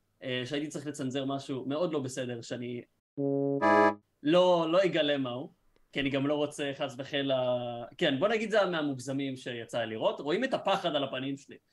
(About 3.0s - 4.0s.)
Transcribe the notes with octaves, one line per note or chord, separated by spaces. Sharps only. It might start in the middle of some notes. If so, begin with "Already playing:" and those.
C#3
G#2 E4 G#4 D5